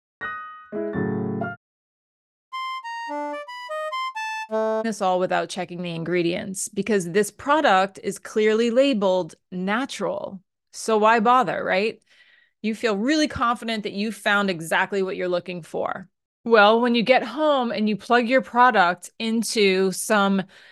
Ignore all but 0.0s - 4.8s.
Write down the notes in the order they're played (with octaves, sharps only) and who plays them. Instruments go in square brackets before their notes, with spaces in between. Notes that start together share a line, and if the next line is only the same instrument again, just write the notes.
[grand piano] D#6 F#6 A#6
G#3 E4
A2 C#3 F#3 A6
F5 F6
[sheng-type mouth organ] C6
A#5
D4
D5
B5
D#5
C6
A5
A3